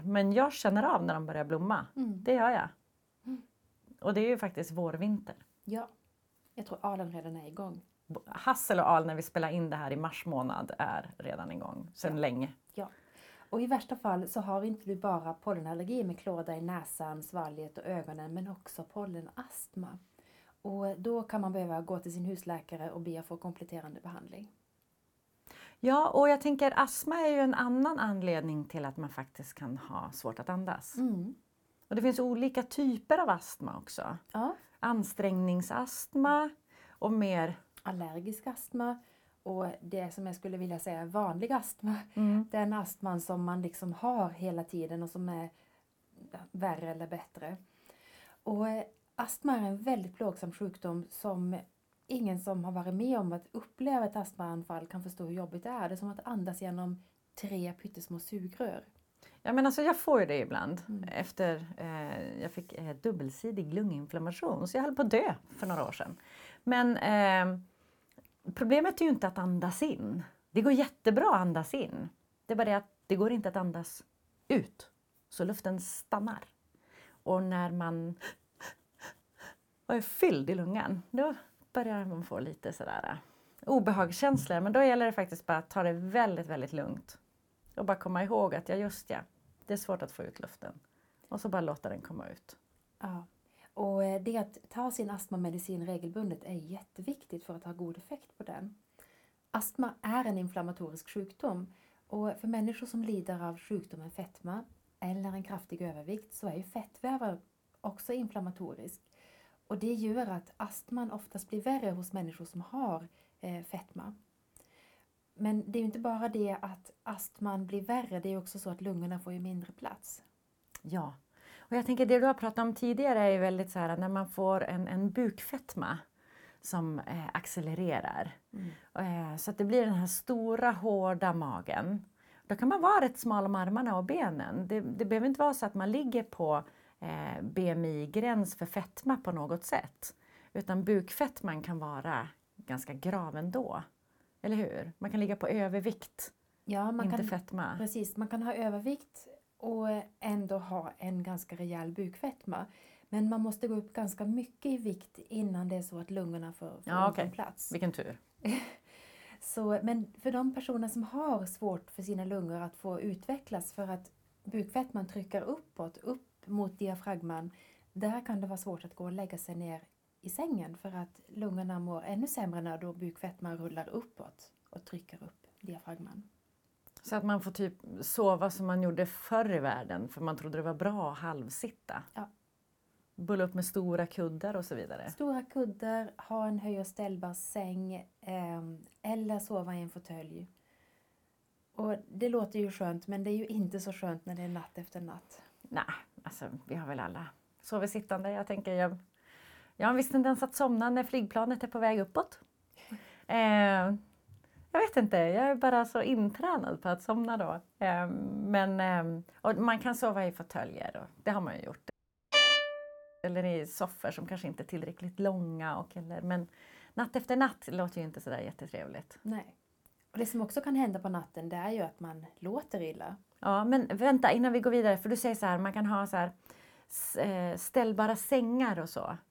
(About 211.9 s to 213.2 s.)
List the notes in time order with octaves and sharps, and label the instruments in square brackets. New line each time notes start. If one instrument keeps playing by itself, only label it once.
[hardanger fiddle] D5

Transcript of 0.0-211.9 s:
Men jag känner av när de börjar blomma. Mm. Det gör jag. Mm. Och det är ju faktiskt vårvinter. Ja, jag tror alen redan är igång. Hassel och al när vi spelar in det här i mars månad är redan igång sedan Ja. länge. Och i värsta fall så har inte du bara pollenallergi med klåda i näsan, svalget och ögonen men också pollenastma. Och då kan man behöva gå till sin husläkare och be att få kompletterande behandling. Ja, och jag tänker astma är ju en annan anledning till att man faktiskt kan ha svårt att andas. Mm. Och det finns olika typer av astma också. Ja, Ansträngningsastma och mer... allergisk astma och det som jag skulle vilja säga är vanlig astma. Mm. Den astman som man liksom har hela tiden och som är värre eller bättre. Och eh, astma är en väldigt plågsam sjukdom som ingen som har varit med om att uppleva ett astmaanfall kan förstå hur jobbigt det är. Det är som att andas genom tre pyttesmå sugrör. Ja, men alltså jag får ju det ibland Mm. efter eh, jag fick eh, dubbelsidig lunginflammation så jag höll på att dö för några år sedan. Men eh, problemet är ju inte att andas in. Det går jättebra att andas in. Det är bara det att det går inte att andas ut. Så luften stannar. Och när man är fylld i lungan då börjar man få lite sådär äh, obehagskänslor. Men då gäller det faktiskt bara att ta det väldigt, väldigt lugnt. Och bara komma ihåg att ja, just ja, det är svårt att få ut luften. Och så bara låta den komma ut. Ja. Och eh, det att ta sin astmamedicin regelbundet är jätteviktigt för att ha god effekt på den. Astma är en inflammatorisk sjukdom och för människor som lider av sjukdomen fetma eller en kraftig övervikt så är ju fettvävar också inflammatorisk. Och det gör att astman oftast blir värre hos människor som har eh, fetma. Men det är ju inte bara det att astman blir värre, det är också så att lungorna får ju mindre plats. Ja. Och jag tänker det du har pratat om tidigare är väldigt så här när man får en, en bukfetma som eh, accelererar. Eh, så att det blir den här stora hårda magen. Då kan man vara rätt smal om armarna och benen. Det, det behöver inte vara så att man ligger på eh, BMI-gräns för fetma på något sätt. Utan bukfetman kan vara ganska grav ändå. Eller hur? Man kan ligga på övervikt, Ja, man inte kan, fetma. Precis, man kan ha övervikt och ändå ha en ganska rejäl bukfetma. Men man måste gå upp ganska mycket i vikt innan det är så att lungorna får, får Ja, okej. plats. Vilken tur. Så, men för de personer som har svårt för sina lungor att få utvecklas för att bukfetman trycker uppåt, upp mot diafragman, där kan det vara svårt att gå och lägga sig ner i sängen för att lungorna mår ännu sämre när då bukfetman rullar uppåt och trycker upp diafragman. Så att man får typ sova som man gjorde förr i världen för man trodde det var bra att halvsitta. Ja. Bulla upp med stora kuddar och så vidare. Stora kuddar, ha en höj och ställbar säng ehm, eller sova i en fåtölj. Och det låter ju skönt men det är ju inte så skönt när det är natt efter natt. Nej, alltså vi har väl alla sovit sittande. Jag tänker jag, jag har en viss tendens att somna när flygplanet är på väg uppåt. Eh, jag vet inte, jag är bara så intränad på att somna då. Eh, men eh, och man kan sova i fåtöljer, det har man ju gjort.